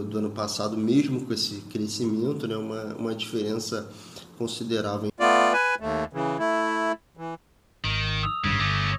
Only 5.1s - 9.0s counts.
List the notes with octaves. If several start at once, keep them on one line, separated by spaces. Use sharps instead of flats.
A3 B3 F4 D5
B4 G#5
D#2 A3
C#3 E3
A3 E4
E3
G#1 D#3
D#6 E6 F7
G#1 G2 C#3 G#6
G1 A3 C#4 D6 E6 A#6